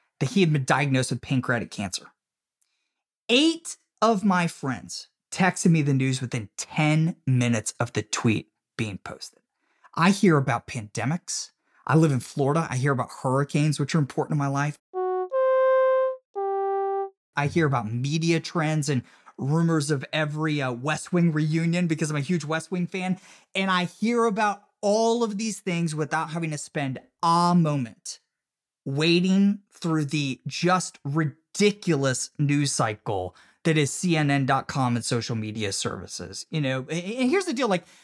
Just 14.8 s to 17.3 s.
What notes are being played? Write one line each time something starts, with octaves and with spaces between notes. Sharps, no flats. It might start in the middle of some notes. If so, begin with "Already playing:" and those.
F#4
C5
G4